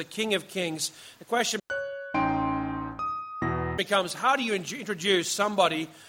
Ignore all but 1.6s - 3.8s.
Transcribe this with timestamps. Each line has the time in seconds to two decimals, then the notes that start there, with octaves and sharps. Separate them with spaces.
1.70 C#5 F#6
2.14 A1 C#4 D#4 G5 C6 D7
2.99 D#6
3.42 E2 B2 E4 A#6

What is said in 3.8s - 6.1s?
becomes how do you introduce somebody